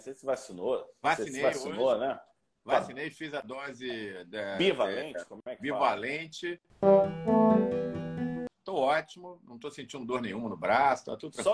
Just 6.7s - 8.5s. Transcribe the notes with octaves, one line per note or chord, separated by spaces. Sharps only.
E3 G3
E3
A3 B3
G3
E3
E3
B3